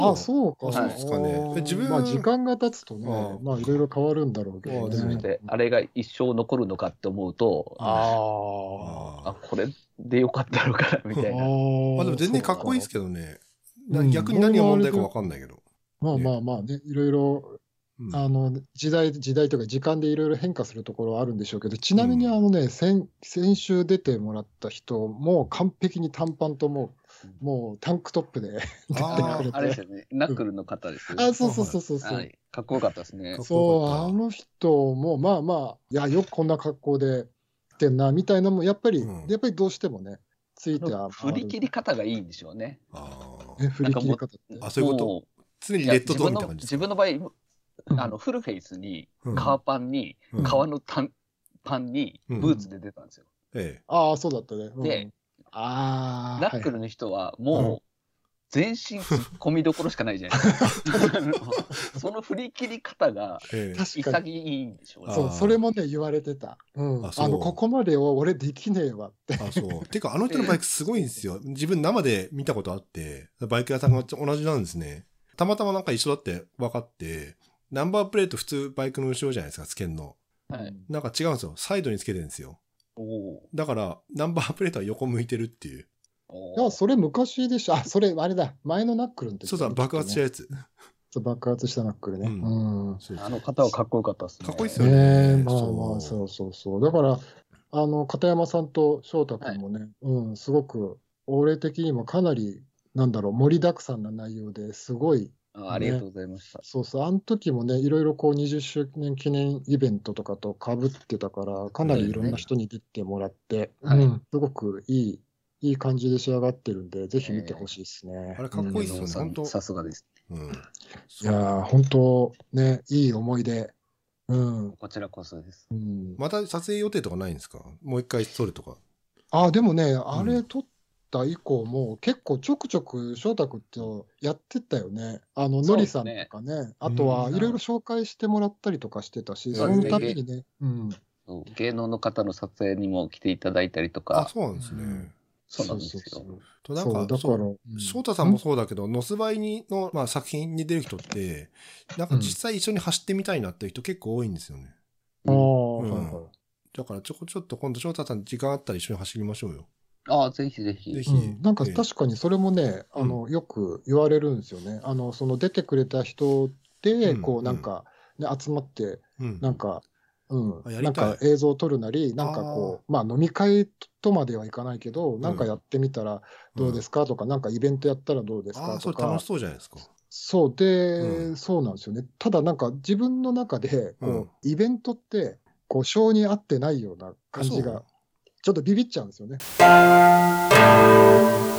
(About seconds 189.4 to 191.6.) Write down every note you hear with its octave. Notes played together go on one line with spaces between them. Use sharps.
F3 F5
A2 D#3 G3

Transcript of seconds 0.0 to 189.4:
あああ、そうか。そうですかね自分まあ、時間が経つとあねー、まあ、いろいろ変わるんだろうけどあーね。で、あれが一生残るのかって思うと、あああ、これでよかったのかな、みあ。たいな。あーまあでも全然かっこいいですけどね。逆に何が問題かわかんないけど。まあまあまあね、いろいろ、うんあの、時代、時代というか時間でいろいろ変化するところはあるんでしょうけど、ちなみにうんあのね、先、先週出てもらった人も完璧に短パンともう、もうタンクトップで出てくれて。あれですよね。ナックルの方ですよね。あ、そうそうそうそうそう。はい。かっこよかったですねそう、あの人も、まあまあ、いや、よくこんな格好で来てんな、みたいなのも、やっぱり、うんやっぱりどうしてもね、ついては振り切り方がいいんでしょうね。あーね、振り切り方って？あ、そういうこと？も常にレッドトーンみたいな感じ自分の場合、あの、フルフェイスに、うん革パンに、うん革のタンパンに、うんブーツで出たんですよ。えああ、そうだったね。うんで、ああ、ナックルの人は、もう、うん全身突っ込みどころしかないじゃないですか。その振り切り方が。潔いんでしょうね。そう、それもね、言われてた。うん。あの、ここまでを俺できねえわって。あ、そう。てか、あの人のバイクすごいんですよ。自分生で見たことあって、バイク屋さんが同じなんですね。たまたまなんか一緒だって分かって、ナンバープレート普通バイクの後ろじゃないですか、つけんの。はい。なんか違うんですよ。サイドにつけてるんですよ。おーだから、ナンバープレートは横向いてるっていう。おいや、それ昔でしょ。あ、それ、あれだ。前のナックルの時そうだ、爆発したやつ。そう爆発したナックルね。うんうん。あの方はかっこよかったですね。かっこいいっすよねねえ、まあまあ、そうそうそう。だから、あの、片山さんと翔太君もね、うん、すごく、俺的にもかなり、なんだろう、盛りだくさんな内容ですごい、あありがとうございました。そうそう、あの時もね、いろいろこう20周年記念イベントとかと被ってたから、かなりいろんな人に出てもらって、はいうん、すごくいい、いい感じで仕上がってるんで、ぜひ見てほしいですね。あれかっこいいっすよね本当さすがです。うん。いやー、本当ね、いい思い出。うん。こちらこそです。うん、また撮影予定とかないんですか？もう一回撮るとか。あ、でもね、あれ撮った以降も、結構ちょくちょく翔太君とやってたよね。あの、そうのりさんとかね。あとは、うんいろいろ紹介してもらったりとかしてたし、そそうのですねためにね、うん。そう芸能の方の撮影にも来ていただいたりとあ、か、そうなんですね。うんそうなんですよ。そうそうとなんか、そうだから、そううん翔太さんもそうだけど、ノスバイにの、まあ、作品に出る人って、なんか実際一緒に走ってみたいなっていう人結構多いんですよね。ああ、うん。だからちょこちょっと今度翔太さん時間あったら一緒に走りましょうよ。ああ、ぜひぜひ。ぜひ。うん、なんかええ確かにそれもね、あの、よく言われるんですよね。あの、その出てくれた人で、うん。こう、なんか、ね、集まって、うん。なんか、うん。なんか映像を撮るなり、なんかこう、まあ飲み会とまではいかないけど、なんかやってみたらどうですかとか、なんかイベントやったらどうですかとか。れ楽し、そうじゃないですか。そう。で、うん。そうなんですよね。ただなんか自分の中で、こう、うん。イベントって、こう、性に合ってないような感じあが、ちょっとビビっちゃうんですよね。